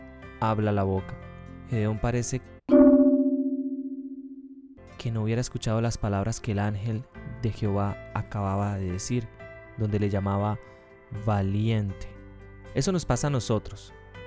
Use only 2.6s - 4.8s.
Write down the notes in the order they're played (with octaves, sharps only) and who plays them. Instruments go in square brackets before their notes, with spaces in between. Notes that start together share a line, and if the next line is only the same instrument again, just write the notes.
[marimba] C4 C#4 D#4 F4 D5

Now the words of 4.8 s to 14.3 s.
que no hubiera escuchado las palabras que el ángel de Jehová acababa de decir, donde le llamaba valiente. Eso nos pasa a nosotros.